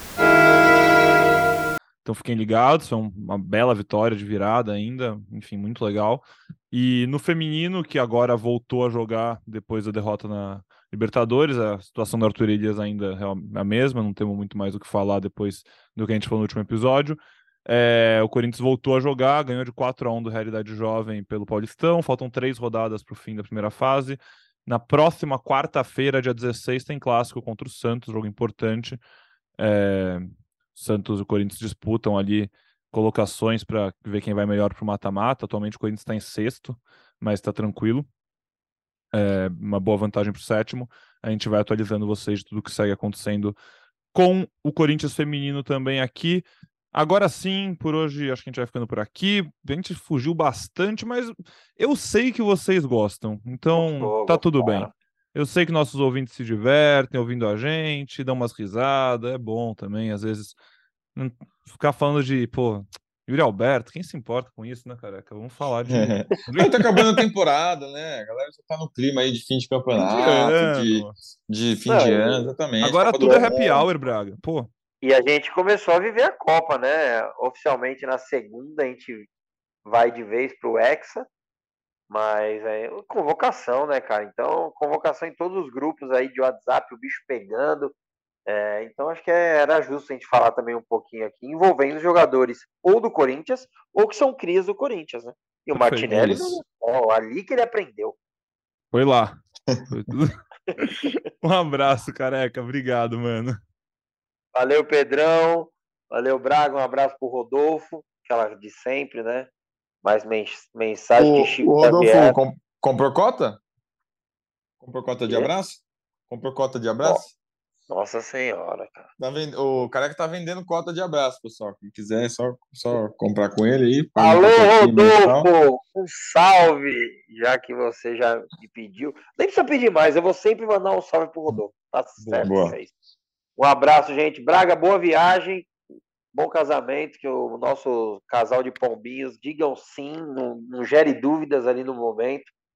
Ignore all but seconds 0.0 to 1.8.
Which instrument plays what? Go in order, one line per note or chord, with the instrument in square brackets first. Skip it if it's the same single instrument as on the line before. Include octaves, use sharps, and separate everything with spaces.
[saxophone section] F#2 D#3 G#3 [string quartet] E4 [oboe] F5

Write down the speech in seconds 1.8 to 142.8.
Então fiquem ligados, foi uma bela vitória de virada ainda, enfim, muito legal. E no feminino, que agora voltou a jogar depois da derrota na Libertadores, a situação do Arthur Elias ainda é a mesma, não temos muito mais o que falar depois do que a gente falou no último episódio. É, o Corinthians voltou a jogar, ganhou de 4 a 1 do Realidade Jovem pelo Paulistão, faltam três rodadas para o fim da primeira fase. Na próxima quarta-feira, dia 16, tem clássico contra o Santos, jogo importante. É, Santos e o Corinthians disputam ali colocações para ver quem vai melhor para o mata-mata. Atualmente o Corinthians está em sexto, mas está tranquilo. É, uma boa vantagem para o sétimo. A gente vai atualizando vocês de tudo que segue acontecendo com o Corinthians feminino também aqui. Agora sim, por hoje acho que a gente vai ficando por aqui. A gente fugiu bastante, mas eu sei que vocês gostam, então tá tudo bem. Eu sei que nossos ouvintes se divertem ouvindo a gente, dão umas risadas, é bom também, às vezes, ficar falando de, pô, Yuri Alberto, quem se importa com isso, né, careca? Vamos falar de. É. tá acabando a temporada, né? A galera já tá no clima aí de fim de campeonato, de, de, de fim Não, de ano, exatamente. Agora tudo é happy hour, Braga. Pô. E a gente começou a viver a Copa, né? Oficialmente na segunda a gente vai de vez pro Hexa, mas é convocação, né, cara? Então, convocação em todos os grupos aí de WhatsApp, o bicho pegando. É, então acho que é, era justo a gente falar também um pouquinho aqui, envolvendo jogadores ou do Corinthians ou que são crias do Corinthians, né? E o Martinelli, ó, ali que ele aprendeu. Foi lá. um abraço, careca. Obrigado, mano. Valeu, Pedrão. Valeu, Braga. Um abraço pro Rodolfo, aquela de sempre, né? Mais mensagem o, de Chico O Rodolfo comp comprou cota? Comprou cota de abraço? Comprou cota de abraço? Nossa Senhora, cara. Tá vend... O careca tá vendendo cota de abraço, pessoal. Quem quiser, é só, só comprar com ele aí. Alô, Rodolfo! Um salve! Já que você já me pediu. Nem precisa pedir mais, eu vou sempre mandar um salve pro Rodolfo. Tá certo, boa. É um abraço, gente. Braga, boa viagem. Bom casamento, que o nosso casal de pombinhos digam sim, não, não gere dúvidas ali no momento.